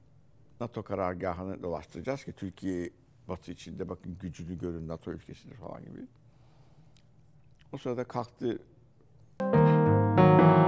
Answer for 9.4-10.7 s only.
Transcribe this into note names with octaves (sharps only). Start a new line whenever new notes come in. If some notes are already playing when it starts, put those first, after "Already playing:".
Already playing: G3 C4
D#3 A#3
G#2
D#3 F#3
E3
C4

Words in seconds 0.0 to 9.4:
NATO karargahını dolaştıracağız ki Türkiye Batı içinde bakın gücünü görün NATO ülkesidir falan gibi. O sırada kalktı